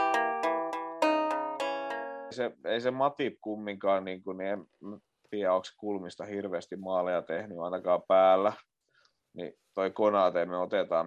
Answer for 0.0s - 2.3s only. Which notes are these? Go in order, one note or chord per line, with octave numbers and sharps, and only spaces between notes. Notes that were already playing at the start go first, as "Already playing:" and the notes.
Already playing: E3 G4
A#3
E3
E3
C#3 D#4
C#3
E3 C#4
A#3